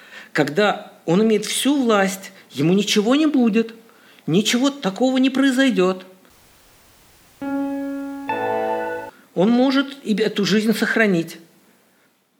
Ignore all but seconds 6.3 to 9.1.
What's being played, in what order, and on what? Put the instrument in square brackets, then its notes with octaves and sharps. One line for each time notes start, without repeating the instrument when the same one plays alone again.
[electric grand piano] C#4
[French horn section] A2 [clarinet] B4 [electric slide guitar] A5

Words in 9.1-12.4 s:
Он может эту жизнь сохранить.